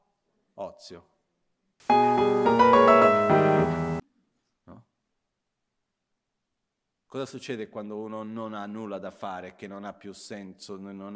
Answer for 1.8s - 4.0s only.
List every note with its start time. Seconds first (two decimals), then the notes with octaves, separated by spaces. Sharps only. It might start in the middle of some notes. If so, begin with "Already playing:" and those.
1.89 B2 G#4 G#5
2.17 G3 G#4 G#5
2.45 A#2 A#4 A#5
2.59 B4 B5
2.73 G#3 C#5 C#6
2.88 E5 E6
3.01 G#2 E5 E6
3.29 D#3 G3
3.58 E2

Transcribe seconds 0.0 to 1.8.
Ozio.